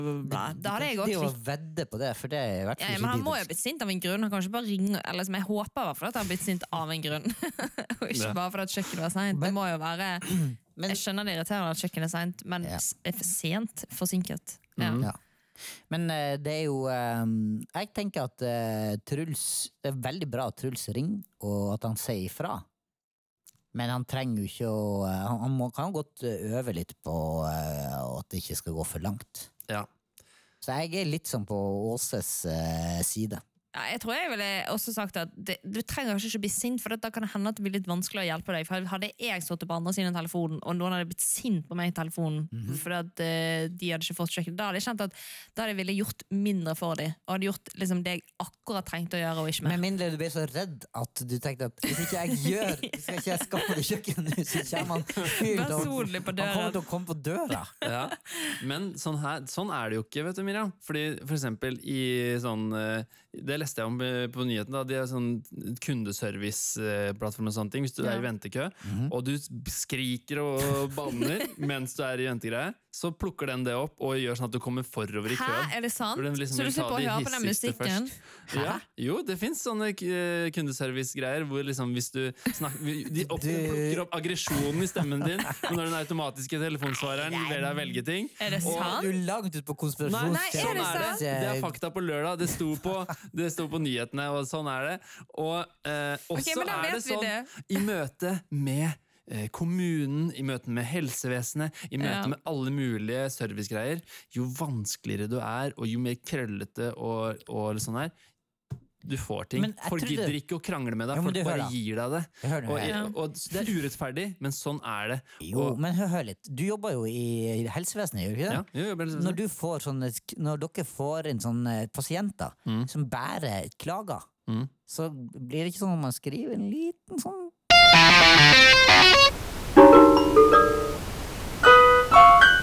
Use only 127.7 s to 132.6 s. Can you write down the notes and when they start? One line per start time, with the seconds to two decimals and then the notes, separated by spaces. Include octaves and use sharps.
127.71 F5
127.93 E3
128.10 F3
128.22 E3
128.38 D3
128.53 C4
128.73 C5
128.89 F#2
129.03 F#4
129.14 C#5
129.77 D4 D#4 F#4 G4 C#5 A#5
129.93 D#4 F#4 A#4
130.17 B5
130.36 A4
130.52 A#4 D5 D#6
131.63 B4 D#6 F#6
132.11 F5 C#6 E6
132.41 F#6 G6